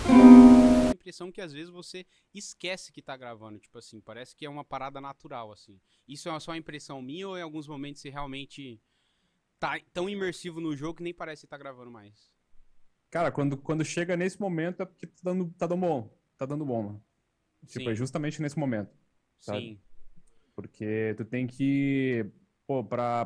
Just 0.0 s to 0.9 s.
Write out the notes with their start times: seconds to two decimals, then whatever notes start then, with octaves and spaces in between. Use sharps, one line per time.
0.05 F4
0.08 C4
0.12 B3
0.15 G4
0.19 D#4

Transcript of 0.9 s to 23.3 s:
a impressão que às vezes você esquece que tá gravando. Tipo assim, parece que é uma parada natural, assim. Isso é só uma impressão minha ou em alguns momentos você realmente tá tão imersivo no jogo que nem parece que tá gravando mais? Cara, quando, quando chega nesse momento é porque tá dando, tá dando bom. Tá dando bom, mano. Tipo, Sim. é justamente nesse momento. sabe? Sim. Porque tu tem que. Pô, pra,